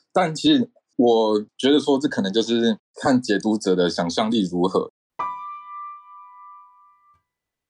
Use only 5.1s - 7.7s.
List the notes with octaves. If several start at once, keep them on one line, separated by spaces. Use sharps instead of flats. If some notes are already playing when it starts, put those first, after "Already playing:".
B5 D6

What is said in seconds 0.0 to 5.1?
但其实。我觉得说，这可能就是看解读者的想象力如何。